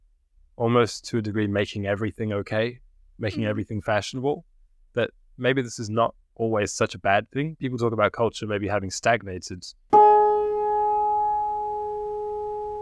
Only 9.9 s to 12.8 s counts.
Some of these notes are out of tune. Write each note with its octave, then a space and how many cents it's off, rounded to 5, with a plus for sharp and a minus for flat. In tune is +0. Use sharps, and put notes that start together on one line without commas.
G#4 +20